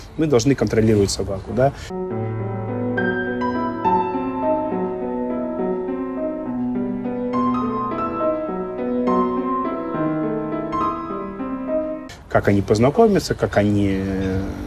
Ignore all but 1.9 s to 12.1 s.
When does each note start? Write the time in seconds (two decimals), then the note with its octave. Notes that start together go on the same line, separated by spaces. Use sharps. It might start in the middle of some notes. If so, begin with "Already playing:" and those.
Already playing: F#3
2.10 A2
2.39 G3
2.68 B3
2.97 F#3 G6
3.26 B3
3.41 B5
3.55 E4
3.85 F#3 A5
4.13 C4
4.42 D#4
4.72 F#3
5.01 B3
5.30 E4
5.59 F#3
5.88 C4
6.17 D#4
6.45 B2
6.75 G3
7.04 B3
7.33 B2 C6
7.54 D#6
7.62 A3
7.91 E4
7.98 E6
8.20 D#4
8.48 F#3
8.78 B3
9.07 F#3 C6
9.37 C4
9.65 E4
9.94 D#3
10.23 A3
10.52 E4
10.72 C6
10.80 E4 D#6
11.10 G3
11.39 C4
11.68 D#4